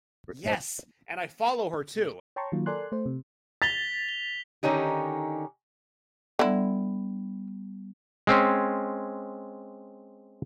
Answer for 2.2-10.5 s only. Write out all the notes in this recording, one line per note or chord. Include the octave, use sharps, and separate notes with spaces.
C#5 G5 A5 A#5 C6 C#6
D#3 F#3 A#3 F4
A4 A#4 D5 G#5 C6 F#6
A3 C5
C3
A6 B6 F7 G7
G7
D3 D#3 C#4 D#4 G4
D3 G3 B3 E4
G#3 C4 C#4